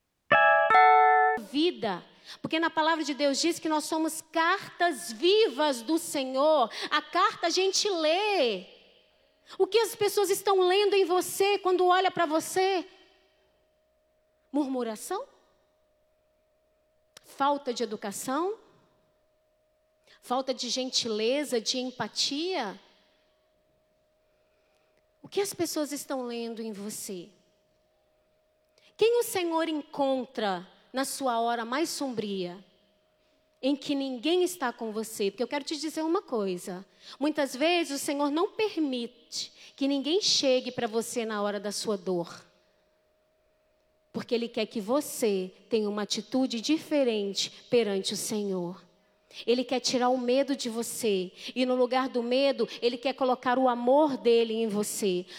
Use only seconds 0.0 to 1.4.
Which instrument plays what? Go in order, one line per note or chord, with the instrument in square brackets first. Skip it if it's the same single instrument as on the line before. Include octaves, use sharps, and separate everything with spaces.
[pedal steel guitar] D5 E5 G#5
[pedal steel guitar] A4 [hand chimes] F#5 E6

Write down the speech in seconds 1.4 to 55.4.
vida. Porque na palavra de Deus diz que nós somos cartas vivas do Senhor. A carta a gente lê. O que as pessoas estão lendo em você quando olha para você? Murmuração? Falta de educação? Falta de gentileza, de empatia? O que as pessoas estão lendo em você? Quem o Senhor encontra na sua hora mais sombria? Em que ninguém está com você. Porque eu quero te dizer uma coisa: muitas vezes o Senhor não permite que ninguém chegue para você na hora da sua dor. Porque Ele quer que você tenha uma atitude diferente perante o Senhor. Ele quer tirar o medo de você. E no lugar do medo, Ele quer colocar o amor dele em você.